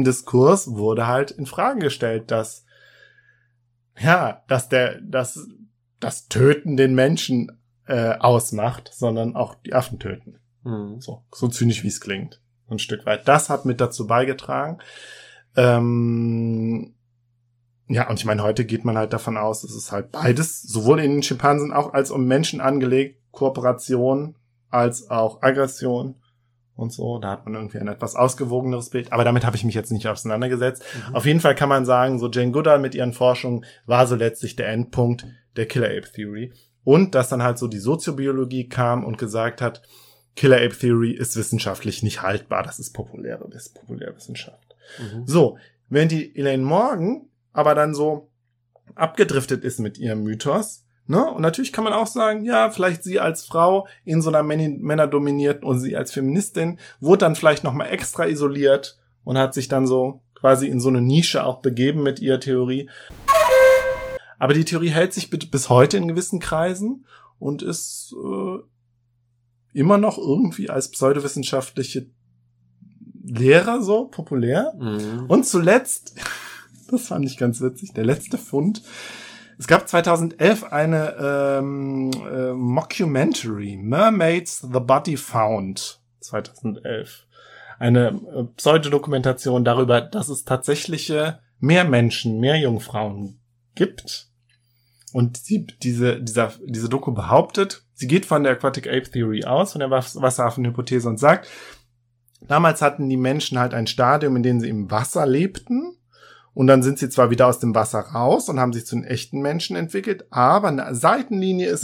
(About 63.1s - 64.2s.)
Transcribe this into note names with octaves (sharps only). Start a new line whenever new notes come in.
C#6
E5
D#5
B5
C5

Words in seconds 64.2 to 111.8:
Aber die Theorie hält sich bi- bis heute in gewissen Kreisen und ist äh, immer noch irgendwie als pseudowissenschaftliche Lehrer so populär. Mhm. Und zuletzt, das fand ich ganz witzig, der letzte Fund. Es gab 2011 eine ähm, äh, Mockumentary, Mermaids the Body Found, 2011. Eine äh, Pseudodokumentation darüber, dass es tatsächliche mehr Menschen, mehr Jungfrauen gibt. Und die, diese, dieser, diese Doku behauptet, sie geht von der Aquatic Ape Theory aus, von der Was- Wasserhafenhypothese und sagt, Damals hatten die Menschen halt ein Stadium, in dem sie im Wasser lebten. Und dann sind sie zwar wieder aus dem Wasser raus und haben sich zu den echten Menschen entwickelt, aber eine Seitenlinie ist